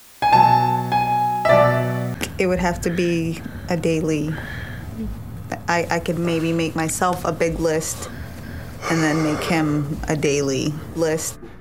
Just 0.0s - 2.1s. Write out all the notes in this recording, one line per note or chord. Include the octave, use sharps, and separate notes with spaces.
G#5
B2 F#3 A5
G#5
E5
B2 F#3 D5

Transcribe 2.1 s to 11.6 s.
it would have to be a daily. I, I could maybe make myself a big list and then make him a daily list.